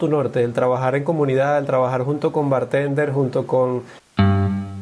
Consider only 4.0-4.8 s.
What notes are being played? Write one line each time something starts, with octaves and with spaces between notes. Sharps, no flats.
G2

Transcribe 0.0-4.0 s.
tu norte, el trabajar en comunidad, el trabajar junto con bartenders, junto con